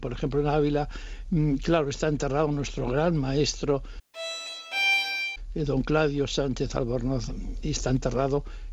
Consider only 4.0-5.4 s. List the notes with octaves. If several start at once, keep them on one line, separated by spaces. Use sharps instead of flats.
E5
G5